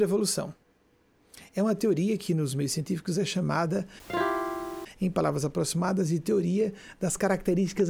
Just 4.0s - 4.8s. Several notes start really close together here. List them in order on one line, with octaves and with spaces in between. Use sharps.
F5 F4 E4 G4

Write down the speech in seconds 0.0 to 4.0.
evolução. É uma teoria que nos meios científicos é chamada,